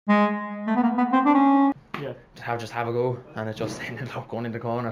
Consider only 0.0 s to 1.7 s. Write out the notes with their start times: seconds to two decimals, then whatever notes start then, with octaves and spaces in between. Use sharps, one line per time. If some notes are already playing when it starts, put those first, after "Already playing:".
0.09 G#3
0.67 A3
0.76 B3
0.83 A#3
0.98 B3
1.12 C4
1.25 D4
1.34 C#4